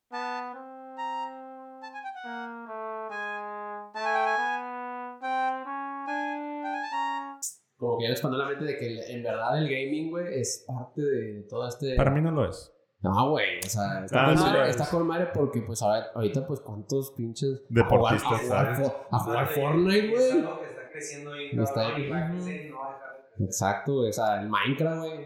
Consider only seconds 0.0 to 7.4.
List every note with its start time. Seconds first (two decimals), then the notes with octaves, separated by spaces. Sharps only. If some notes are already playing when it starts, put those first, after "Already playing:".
0.13 B3 A5
0.55 C4
0.98 A#5
1.83 A5
1.94 G#5
2.04 G5
2.15 F#5
2.25 A#3
2.67 A3
3.10 G#3 G#5
3.95 A3 A5
4.05 G#5
4.15 G5
4.25 G#5
4.38 B3
5.23 C4 G5
5.66 C#4
6.07 D4 G#5
6.64 G5
6.73 G#5
6.83 A5
6.92 C#4 A#5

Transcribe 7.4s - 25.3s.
como que ya expandió la mente de que en verdad el gaming, güey, es parte de todo este... Para mí no lo es. No, güey, o sea, está, Ah, con sí madre, está con madre porque, pues, a ver, ahorita, pues, ¿cuántos pinches... Deportistas, a jugar, a jugar, ¿sabes? fo- a jugar Fortnite, güey. está creciendo y no. Exacto, güey, o sea, el Minecraft, güey.